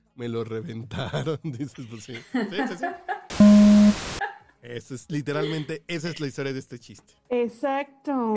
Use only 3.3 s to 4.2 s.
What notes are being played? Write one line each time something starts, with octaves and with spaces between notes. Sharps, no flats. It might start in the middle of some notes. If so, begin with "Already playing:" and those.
G#3